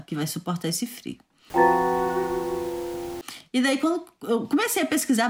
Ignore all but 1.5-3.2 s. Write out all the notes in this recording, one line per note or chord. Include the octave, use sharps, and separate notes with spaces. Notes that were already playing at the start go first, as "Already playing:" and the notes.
F3 C4 F#4 B4 G5 A#5 A6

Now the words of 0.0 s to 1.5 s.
que vai suportar esse frio.